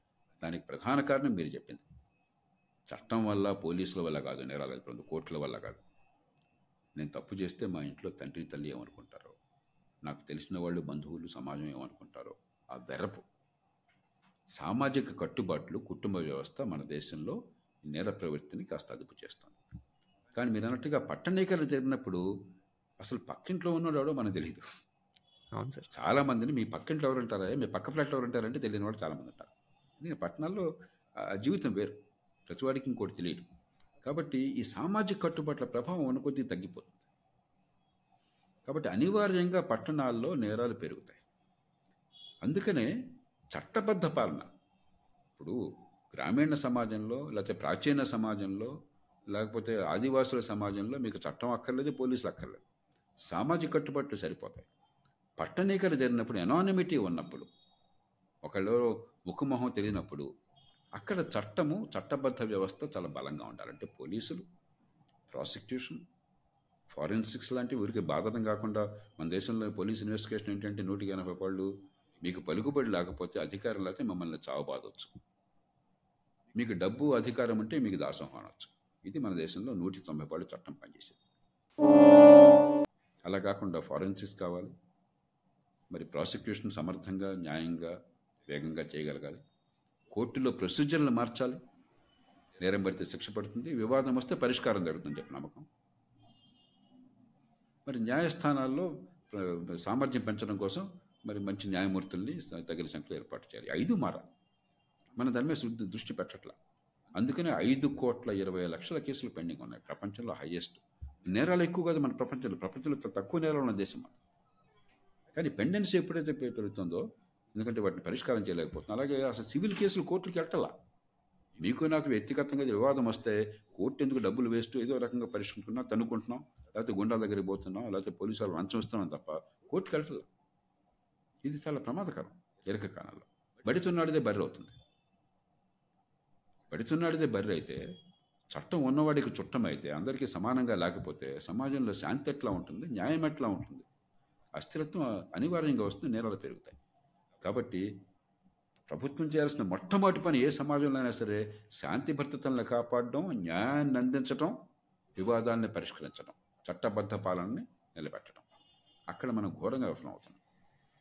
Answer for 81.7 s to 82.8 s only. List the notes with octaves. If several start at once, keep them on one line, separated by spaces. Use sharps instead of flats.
G#2 C#3 C#4 D4